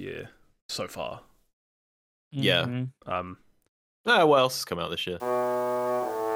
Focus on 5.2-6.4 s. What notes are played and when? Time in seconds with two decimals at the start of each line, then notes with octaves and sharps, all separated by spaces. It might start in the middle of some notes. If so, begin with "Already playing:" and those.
Already playing: B2
6.02 A2